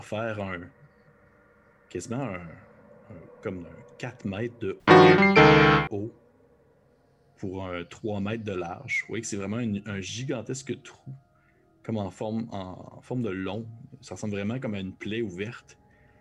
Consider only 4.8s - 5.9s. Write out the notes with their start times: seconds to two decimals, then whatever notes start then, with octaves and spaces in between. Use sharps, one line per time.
4.87 G2 D#3 F3 F#4
5.18 G3 C7
5.36 C#2 D#3 A4 D7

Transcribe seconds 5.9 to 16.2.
haut pour un 3 mètres de large. Vous voyez que c'est vraiment un gigantesque trou, comme en forme, en, en forme de long. Ça ressemble vraiment comme à une plaie ouverte.